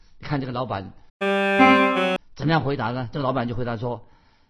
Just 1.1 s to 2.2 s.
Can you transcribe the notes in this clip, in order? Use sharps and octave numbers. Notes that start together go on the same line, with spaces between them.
G3
C4
F#3